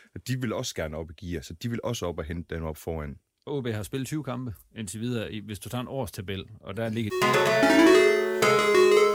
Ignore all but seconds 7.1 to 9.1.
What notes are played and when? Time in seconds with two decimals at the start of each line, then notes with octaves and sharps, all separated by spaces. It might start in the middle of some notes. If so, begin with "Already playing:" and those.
Already playing: F#4
7.22 G#3 B3
7.33 F#3 A3
7.46 F#3 A3
7.63 C#4
7.70 D#4
7.79 E4
7.87 F#4
7.95 G#4
8.42 G#3 A4
8.59 G#4
8.75 F#4
8.91 G#4
8.97 A4